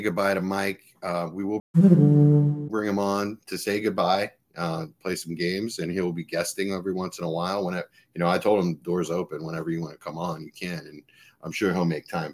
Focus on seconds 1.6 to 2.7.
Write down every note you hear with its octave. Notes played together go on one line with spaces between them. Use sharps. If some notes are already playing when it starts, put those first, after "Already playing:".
E3
G3
F3
D3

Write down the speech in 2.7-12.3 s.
bring him on to say goodbye uh, play some games, and he'll be guesting every once in a while. When it, you know, I told him doors open whenever you want to come on, you can, and I'm sure he'll make time